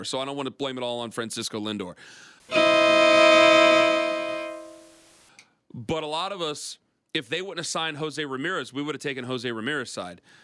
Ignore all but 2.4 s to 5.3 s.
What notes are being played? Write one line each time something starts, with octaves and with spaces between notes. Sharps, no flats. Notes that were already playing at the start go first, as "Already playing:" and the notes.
E4 C5 D#5